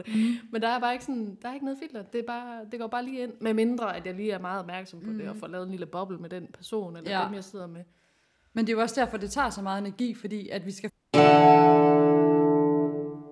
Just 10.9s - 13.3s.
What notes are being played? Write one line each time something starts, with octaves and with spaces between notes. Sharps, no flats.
D3 E3 E4 A4 F#5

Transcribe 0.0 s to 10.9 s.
Mm. Men der er bare ikke sådan, der er ikke noget filter. Det, er bare, det går bare lige ind. Med mindre, at jeg lige er meget opmærksom på mm. det, og får lavet en lille boble med den person, eller ja. dem, jeg sidder med. Men det er jo også derfor, det tager så meget energi, fordi at vi skal